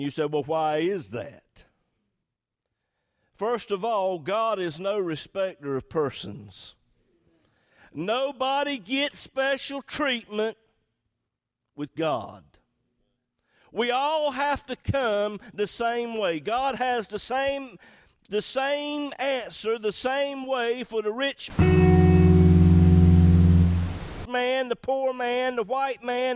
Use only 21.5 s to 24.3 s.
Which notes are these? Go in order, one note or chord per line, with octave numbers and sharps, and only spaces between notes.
F2 D#3 F#4 F#5